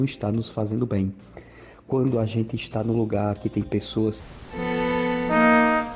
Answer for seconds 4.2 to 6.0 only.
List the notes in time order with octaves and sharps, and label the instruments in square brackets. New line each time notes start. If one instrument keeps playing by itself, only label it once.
[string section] F3 B3 A4
[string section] A#3 [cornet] D#4